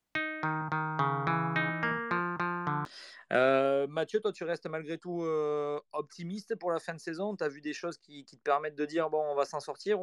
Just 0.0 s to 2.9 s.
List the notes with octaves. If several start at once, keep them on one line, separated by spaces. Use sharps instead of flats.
D#4
D#3
D#3
C#3
E3
D#4
A#3
F3
F3
D3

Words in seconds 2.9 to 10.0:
Euh, Mathieu, toi, tu restes malgré tout euh, optimiste pour la fin de saison. Tu as vu des choses qui, te permettent de dire bon, on va s'en sortir